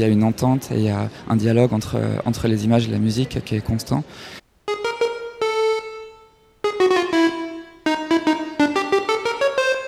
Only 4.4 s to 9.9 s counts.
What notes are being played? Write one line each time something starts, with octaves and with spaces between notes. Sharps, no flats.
G#4
A#4
A#4
A4
G#4
F#4
F#4
F4
E4
D#4
E4
D#4
D4
G4
G4
A4
A#4
C#5
C5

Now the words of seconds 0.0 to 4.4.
a une entente et il y a un dialogue entre, entre les images et la musique qui est constant.